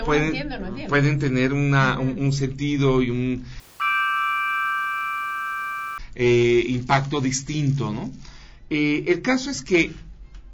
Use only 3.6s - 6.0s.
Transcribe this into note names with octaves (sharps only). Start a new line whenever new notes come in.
D6 E6 G6 D7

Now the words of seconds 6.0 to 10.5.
eh, impacto distinto, ¿no? Eh, el caso es que